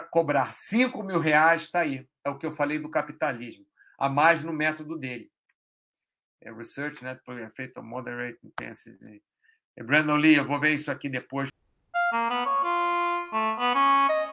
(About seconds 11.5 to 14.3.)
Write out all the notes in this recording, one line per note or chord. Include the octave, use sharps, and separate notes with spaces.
F5
A#3
B3
C#5
F4
A3
B3
C#4
D#5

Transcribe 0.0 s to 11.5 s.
cobrar 5 mil reais, está aí. É o que eu falei do capitalismo. A mais no método dele. É research né, feito moderate intensity. É Brandon Lee, eu vou ver isso aqui depois,